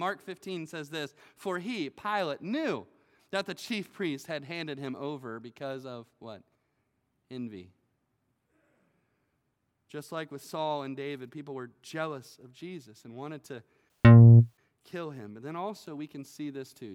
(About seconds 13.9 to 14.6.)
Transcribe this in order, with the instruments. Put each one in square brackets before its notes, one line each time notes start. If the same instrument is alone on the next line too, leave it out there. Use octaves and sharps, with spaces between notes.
[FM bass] A#2